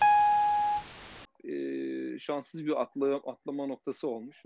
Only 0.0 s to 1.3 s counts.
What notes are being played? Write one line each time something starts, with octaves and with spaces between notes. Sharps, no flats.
G#5